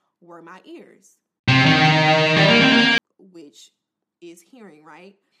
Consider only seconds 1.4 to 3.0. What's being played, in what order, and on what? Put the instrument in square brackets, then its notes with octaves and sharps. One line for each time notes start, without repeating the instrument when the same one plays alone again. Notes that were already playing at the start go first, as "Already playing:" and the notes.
[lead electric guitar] C3
D#3
G3
A#3
C4
A#3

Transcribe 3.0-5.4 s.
which is hearing, right?